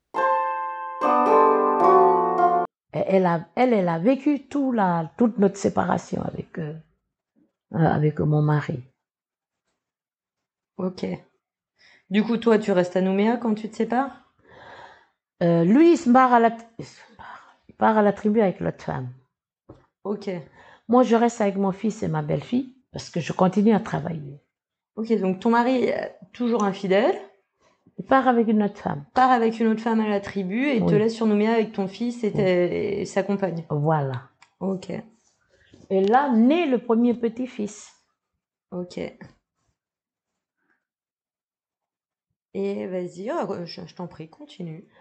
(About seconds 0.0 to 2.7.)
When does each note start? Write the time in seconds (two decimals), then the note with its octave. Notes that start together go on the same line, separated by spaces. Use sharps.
0.14 C5 A5 C6
1.01 B3 D4 C5
1.26 G3 G#3 A4 A5
1.80 F3 F#4
2.38 F4